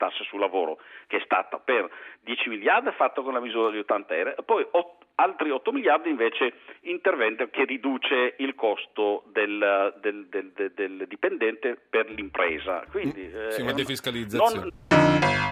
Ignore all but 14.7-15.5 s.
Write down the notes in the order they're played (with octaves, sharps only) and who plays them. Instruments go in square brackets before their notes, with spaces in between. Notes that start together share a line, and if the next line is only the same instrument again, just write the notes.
[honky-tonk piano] F2 D3 D#4
G1